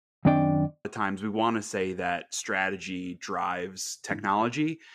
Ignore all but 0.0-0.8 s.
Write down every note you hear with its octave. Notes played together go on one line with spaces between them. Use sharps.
F#2 D#3 C4 D4 D5 G5